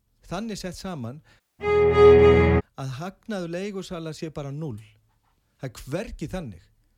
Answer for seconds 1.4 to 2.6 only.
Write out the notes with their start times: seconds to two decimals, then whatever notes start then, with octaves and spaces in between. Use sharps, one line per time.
1.62 E2 B2 F#3 G#4
1.91 G#4
2.19 G#4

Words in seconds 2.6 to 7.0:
að hagnaður leigusala sé bara null það er hverki þannig.